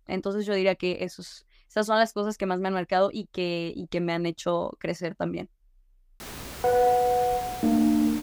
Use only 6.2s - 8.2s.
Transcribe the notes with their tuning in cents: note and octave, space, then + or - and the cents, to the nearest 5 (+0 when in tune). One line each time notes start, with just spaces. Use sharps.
B4 +0 F#5 -15
A#3 -30 D4 +40